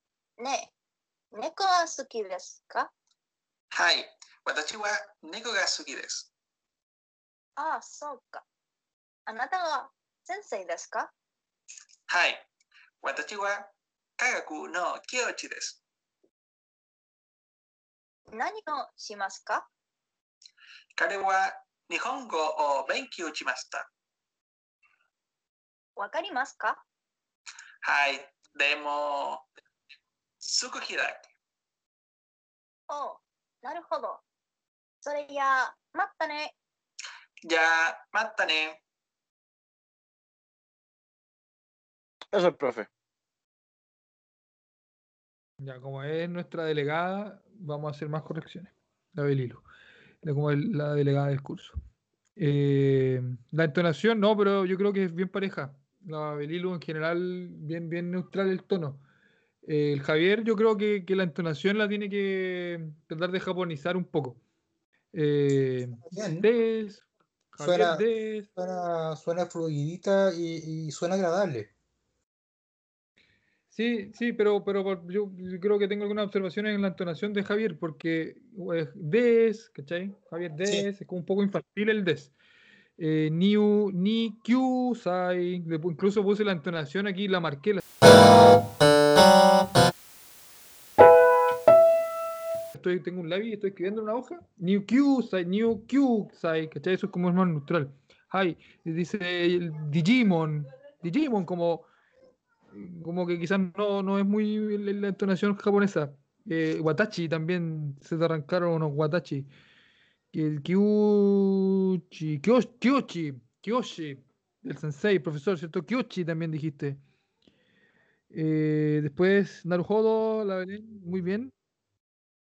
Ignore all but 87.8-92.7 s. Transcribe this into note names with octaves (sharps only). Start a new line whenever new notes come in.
G#2 B2 E3 G3 A#3 D6
D3
F#3 G3
B2 F3
B4 E5 G#5
E5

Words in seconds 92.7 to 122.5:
estoy, tengo un lápiz y estoy escribiendo en una hoja. Niu, kyu, sai, niu, kyu, sai, ¿cachai? Eso es como es más neutral. Hai, y dice el Digimon, Digimon, como, como que quizás no, no es muy la entonación japonesa. Eh, Watachi también se te arrancaron unos Watachi. El Kyuchi, Kyoshi, Kyoshi, el sensei, profesor, ¿cierto? Kyoshi también dijiste. Eh, después Naruhodo, la Belén, muy bien.